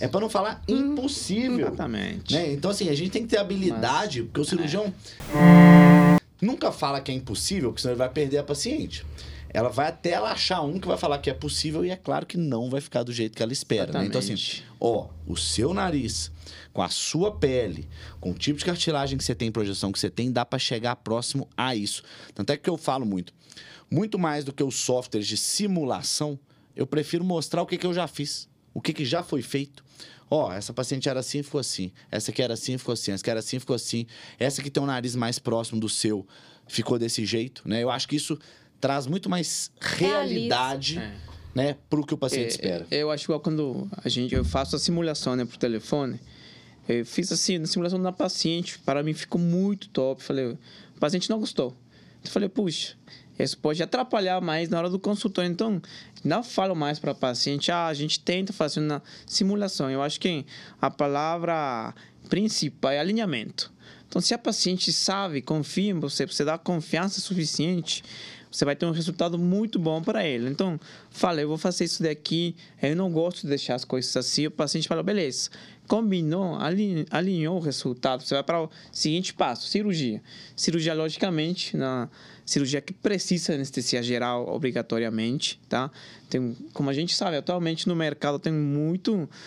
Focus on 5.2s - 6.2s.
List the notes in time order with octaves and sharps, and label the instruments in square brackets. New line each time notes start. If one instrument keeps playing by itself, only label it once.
[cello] D3 F3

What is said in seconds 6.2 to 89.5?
nunca fala que é impossível, porque senão ele vai perder a paciente. Ela vai até ela achar um que vai falar que é possível e é claro que não vai ficar do jeito que ela espera. Né? Então, assim, ó, o seu nariz, com a sua pele, com o tipo de cartilagem que você tem, projeção que você tem, dá para chegar próximo a isso. Tanto é que eu falo muito. Muito mais do que os softwares de simulação, eu prefiro mostrar o que, que eu já fiz o que, que já foi feito. Ó, oh, essa paciente era assim, ficou assim. Essa aqui era assim, ficou assim. Essa aqui era assim, ficou assim. Essa que tem o nariz mais próximo do seu, ficou desse jeito, né? Eu acho que isso traz muito mais realidade, é. né, pro que o paciente é, espera. Eu acho igual quando a gente, eu faço a simulação, né, pro telefone. Eu fiz assim, na simulação da paciente, para mim ficou muito top. Falei, o paciente não gostou. Eu falei, puxa, isso pode atrapalhar mais na hora do consultório. Então, não falo mais para paciente, ah, a gente tenta fazer uma simulação. Eu acho que a palavra principal é alinhamento. Então, se a paciente sabe, confia em você, você dá confiança suficiente, você vai ter um resultado muito bom para ele. Então, fala, eu vou fazer isso daqui, eu não gosto de deixar as coisas assim. O paciente fala, beleza, combinou, alinhou o resultado. Você vai para o seguinte passo, cirurgia. Cirurgia, logicamente, na cirurgia que precisa anestesia geral obrigatoriamente, tá? Tem, como a gente sabe, atualmente no mercado tem muito